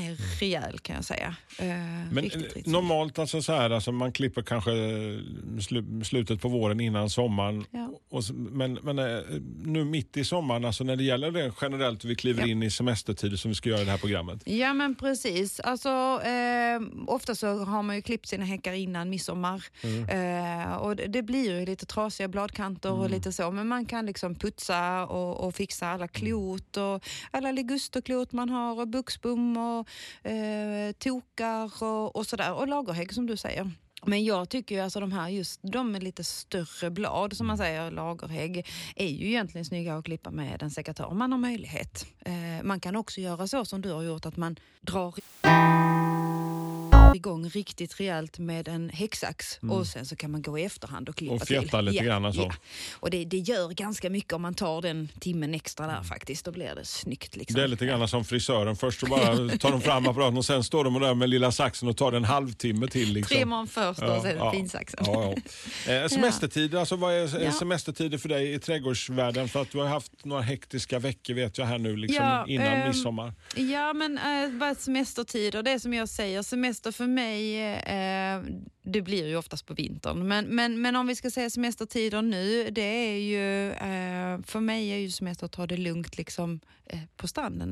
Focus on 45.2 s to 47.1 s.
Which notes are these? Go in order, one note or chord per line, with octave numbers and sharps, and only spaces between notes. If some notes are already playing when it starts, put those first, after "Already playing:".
E3 D#4 G4
A1 C#4